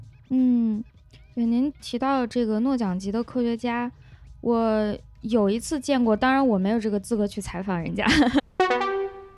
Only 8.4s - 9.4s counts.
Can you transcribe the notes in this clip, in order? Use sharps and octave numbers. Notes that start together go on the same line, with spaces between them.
F#4
B3
G4